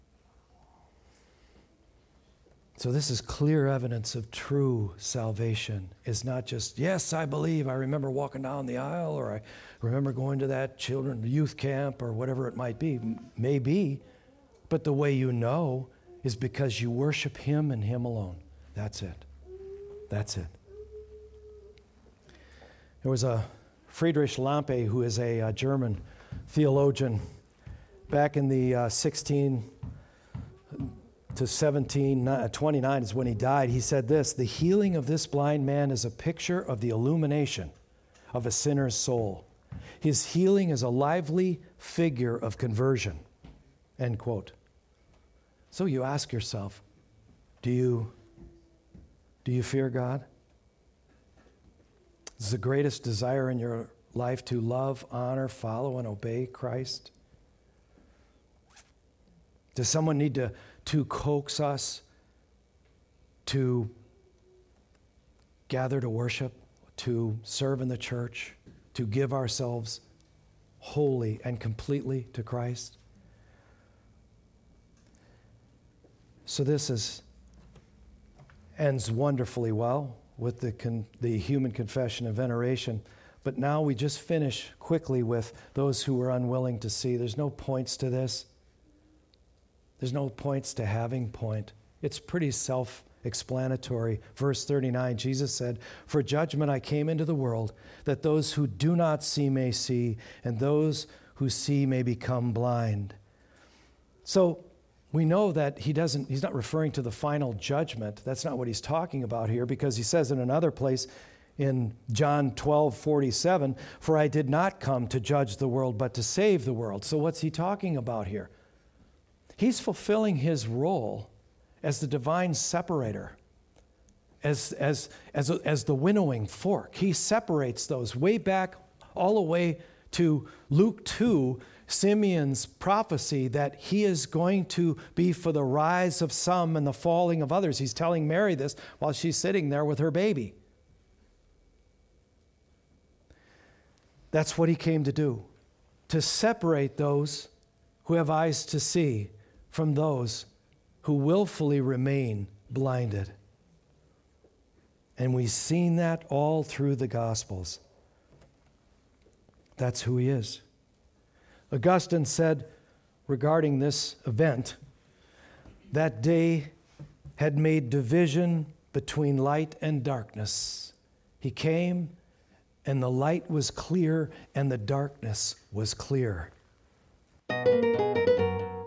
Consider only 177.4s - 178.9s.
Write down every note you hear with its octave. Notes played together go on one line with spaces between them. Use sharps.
B2 D#5
B4
A#3
A#4
B2
G#4
F#2 A#4
B4
F#2 A#4
F#2